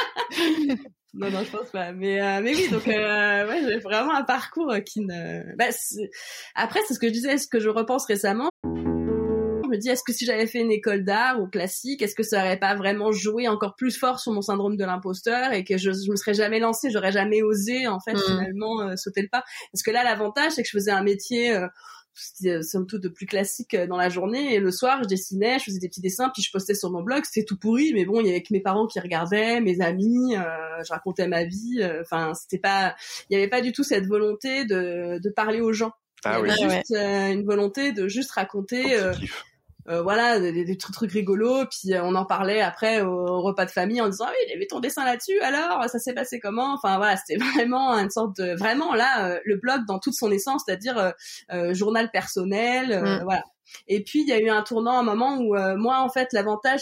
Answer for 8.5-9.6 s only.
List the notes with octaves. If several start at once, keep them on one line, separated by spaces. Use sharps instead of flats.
E2
E2
A3
A3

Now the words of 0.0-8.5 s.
non, non, je pense pas. Mais, euh, mais oui, donc euh, ouais, j'ai vraiment un parcours qui ne. Bah, après, c'est ce que je disais, ce que je repense récemment.